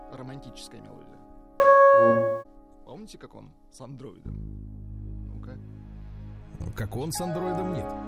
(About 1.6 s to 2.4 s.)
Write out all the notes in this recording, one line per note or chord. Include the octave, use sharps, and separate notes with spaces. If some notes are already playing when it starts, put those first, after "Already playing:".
Already playing: C#5
A#2